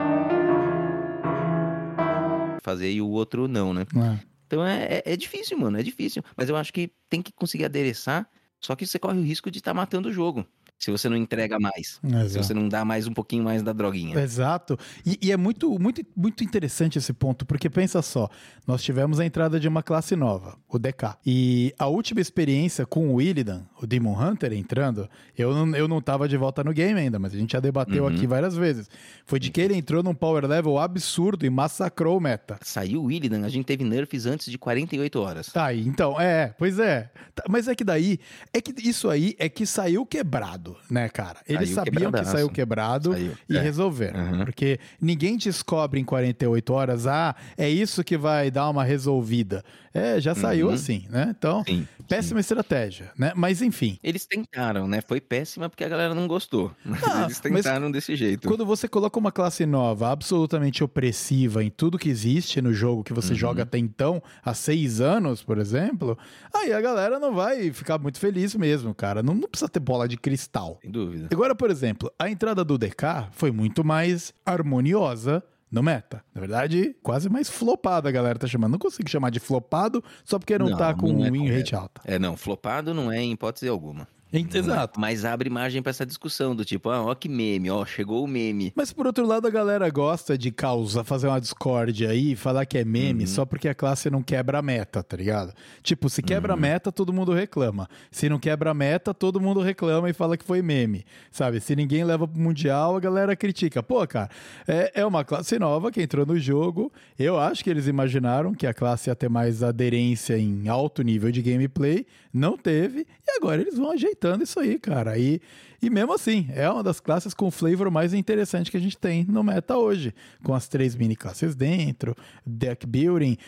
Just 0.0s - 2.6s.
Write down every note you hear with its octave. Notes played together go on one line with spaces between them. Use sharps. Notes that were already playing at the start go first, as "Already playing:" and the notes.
Already playing: F#2 D#3 D4 D#4
D#4
F4
E2 C#3 E3
E2 C#3 E3
F#2 D#3 E4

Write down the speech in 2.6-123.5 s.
fazer e o outro não, né? É. Então é, é, é, difícil, mano, é difícil. Mas eu acho que tem que conseguir adereçar, só que você corre o risco de estar tá matando o jogo se você não entrega mais. Exato. Se você não dá mais um pouquinho mais da droguinha. Exato. E, e, é muito, muito, muito interessante esse ponto, porque pensa só, nós tivemos a entrada de uma classe nova, o DK. E a última experiência com o Illidan, o Demon Hunter, entrando, eu não, eu não tava de volta no game ainda, mas a gente já debateu uhum. aqui várias vezes. Foi de que ele entrou num power level absurdo e massacrou o meta. Saiu o Illidan, a gente teve nerfs antes de 48 horas. Tá, então, é, pois é. Tá, mas é que daí, é que isso aí é que saiu quebrado quebrado, né, cara? Eles saiu sabiam que saiu quebrado saiu. e é. resolveram. Uhum. Porque ninguém descobre em 48 horas, ah, é isso que vai dar uma resolvida. É, já saiu uhum. assim, né? Então, sim, péssima sim. estratégia, né? Mas enfim. Eles tentaram, né? Foi péssima porque a galera não gostou. Ah, Eles tentaram desse jeito. Quando você coloca uma classe nova, absolutamente opressiva em tudo que existe no jogo que você uhum. joga até então, há seis anos, por exemplo, aí a galera não vai ficar muito feliz mesmo, cara. Não, não precisa ter bola de cristal sem dúvida. Agora, por exemplo, a entrada do DK foi muito mais harmoniosa no meta. Na verdade, quase mais flopado a galera tá chamando. Não consigo chamar de flopado só porque não, Não, tá com não é win correto. rate alta. É, não, flopado não é em hipótese alguma. Exato. Mas abre margem pra essa discussão do tipo, ah, ó que meme, ó, chegou o meme. Mas por outro lado, a galera gosta de causa, fazer uma discórdia aí e falar que é meme Uhum. só porque a classe não quebra a meta, tá ligado? Tipo, se quebra Uhum. a meta, todo mundo reclama. Se não quebra a meta, todo mundo reclama e fala que foi meme. Sabe? Se ninguém leva pro Mundial, a galera critica. Pô, cara, é, é uma classe nova que entrou no jogo. Eu acho que eles imaginaram que a classe ia ter mais aderência em alto nível de gameplay. Não teve. E agora eles vão ajeitando isso aí, cara. E, e mesmo assim, é uma das classes com flavor mais interessante que a gente tem no meta hoje. Com as três mini classes dentro, deck building.